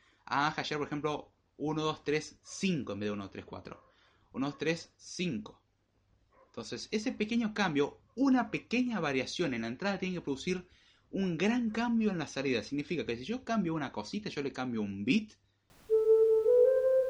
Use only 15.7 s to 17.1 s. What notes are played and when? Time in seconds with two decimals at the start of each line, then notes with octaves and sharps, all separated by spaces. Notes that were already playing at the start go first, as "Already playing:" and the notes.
15.90 A4
16.08 A4
16.27 A4
16.46 B4
16.65 C5
16.83 C5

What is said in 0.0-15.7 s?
A hashear, por ejemplo, 1235 en vez de 1234. 1235. Entonces, ese pequeño cambio, una pequeña variación en la entrada tiene que producir un gran cambio en la salida. Significa que si yo cambio una cosita, yo le cambio un bit,